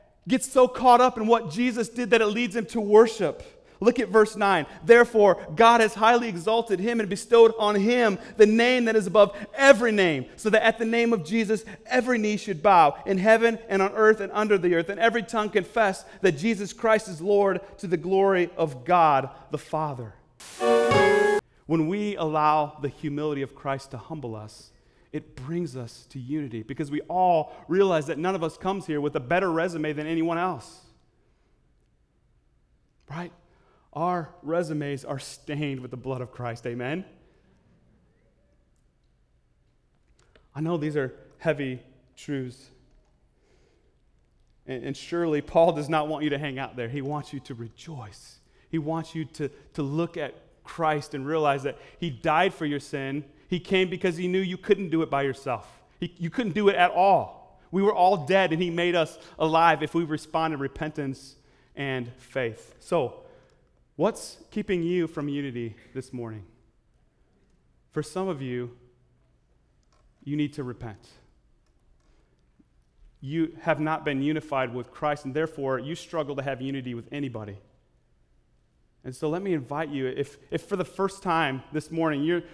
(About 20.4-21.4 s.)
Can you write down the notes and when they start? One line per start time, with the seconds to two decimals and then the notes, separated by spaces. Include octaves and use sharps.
20.59 A#3 F#4 D5
20.91 G3 A3 G#4 C#5 G#5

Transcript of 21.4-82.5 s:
When we allow the humility of Christ to humble us, it brings us to unity because we all realize that none of us comes here with a better resume than anyone else. Right? Our resumes are stained with the blood of Christ. Amen? I know these are heavy truths. And, and, surely Paul does not want you to hang out there. He wants you to rejoice. He wants you to, to look at Christ and realize that He died for your sin. He came because He knew you couldn't do it by yourself, he, you couldn't do it at all. We were all dead, and He made us alive if we respond in repentance and faith. So, what's keeping you from unity this morning? For some of you, you need to repent. You have not been unified with Christ, and therefore you struggle to have unity with anybody. And so let me invite you, if, if for the first time this morning your,